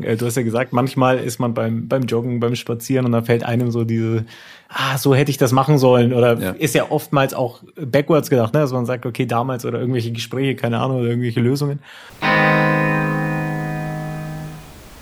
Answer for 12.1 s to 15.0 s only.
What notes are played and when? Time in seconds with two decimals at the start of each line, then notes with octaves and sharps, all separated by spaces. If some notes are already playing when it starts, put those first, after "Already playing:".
12.22 D#3 G#3 B3 C4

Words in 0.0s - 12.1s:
Äh, du hast ja gesagt, manchmal ist man beim, beim Joggen, beim Spazieren und da fällt einem so diese, ah, so hätte ich das machen sollen oder ist ja oftmals auch backwards gedacht, ne? dass man sagt, okay, damals oder irgendwelche Gespräche, keine Ahnung, oder irgendwelche Lösungen.